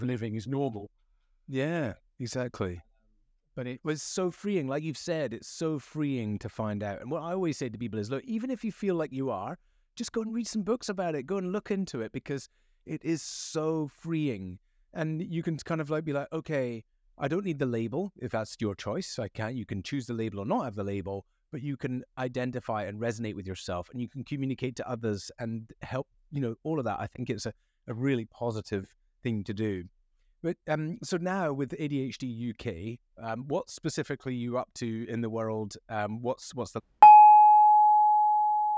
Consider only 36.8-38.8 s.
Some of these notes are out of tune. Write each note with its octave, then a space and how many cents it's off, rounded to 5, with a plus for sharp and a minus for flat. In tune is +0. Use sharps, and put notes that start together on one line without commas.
G#5 +30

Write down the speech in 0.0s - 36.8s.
living is normal. Yeah, exactly. But it was so freeing. Like you've said, it's so freeing to find out. And what I always say to people is, look, even if you feel like you are, just go and read some books about it. Go and look into it because it is so freeing. And you can kind of like be like, okay, I don't need the label if that's your choice. I can't. You can choose the label or not have the label, but you can identify and resonate with yourself, and you can communicate to others and help. You know, all of that. I think it's a, a really positive thing to do. But um, so now with ADHD UK, um, what specifically are you up to in the world? Um, what's what's the